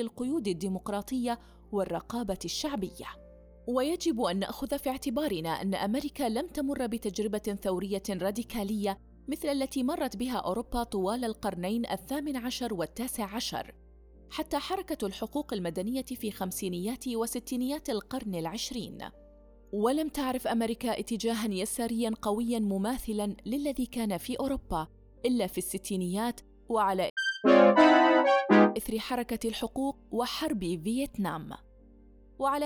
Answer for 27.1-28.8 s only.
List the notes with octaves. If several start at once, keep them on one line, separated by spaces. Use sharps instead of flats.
G6
G#3 C4 F4 C#5 D5
C4 D#4 E4 F#5 A5 B5
C#5 G5
G#3 B3 D#4 F4 G4 G#4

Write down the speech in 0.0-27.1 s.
القيود الديمقراطية والرقابة الشعبية. ويجب أن نأخذ في اعتبارنا أن أمريكا لم تمر بتجربة ثورية راديكالية مثل التي مرت بها أوروبا طوال القرنين الثامن عشر والتاسع عشر، حتى حركة الحقوق المدنية في خمسينيات وستينيات القرن العشرين. ولم تعرف أمريكا اتجاها يساريا قويا مماثلا للذي كان في أوروبا إلا في الستينيات وعلى